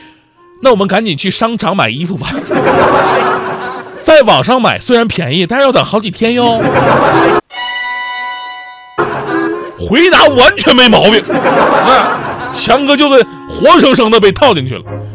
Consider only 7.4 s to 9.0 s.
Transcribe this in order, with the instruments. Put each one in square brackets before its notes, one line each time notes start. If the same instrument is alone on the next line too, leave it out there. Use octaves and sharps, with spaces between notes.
[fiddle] F#5 B5